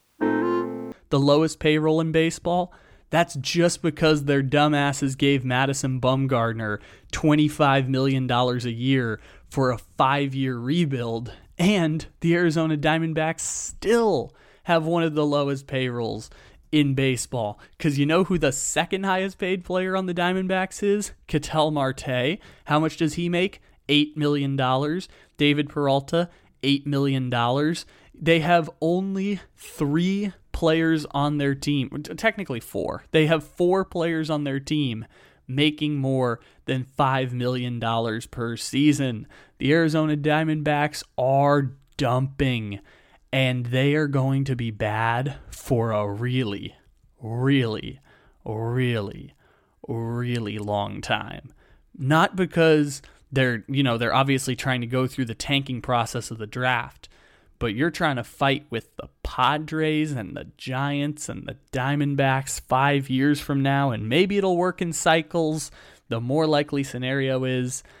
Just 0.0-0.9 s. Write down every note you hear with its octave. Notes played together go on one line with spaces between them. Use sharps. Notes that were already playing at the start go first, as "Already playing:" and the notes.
A#2 A3 C4 D#4
F4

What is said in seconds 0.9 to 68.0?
the lowest payroll in baseball. That's just because their dumbasses gave Madison Bumgarner $25 million a year for a five year rebuild, and the Arizona Diamondbacks still have one of the lowest payrolls in baseball. Because you know who the second highest paid player on the Diamondbacks is? Ketel Marte. How much does he make? $8 million. David Peralta, $8 million. They have only three players on their team, technically four. They have four players on their team making more than $5 million per season. The Arizona Diamondbacks are dumping, and they are going to be bad for a really, really, really, really long time. Not because they're, you know, they're obviously trying to go through the tanking process of the draft, but you're trying to fight with the Padres and the Giants and the Diamondbacks five years from now, and maybe it'll work in cycles. The more likely scenario is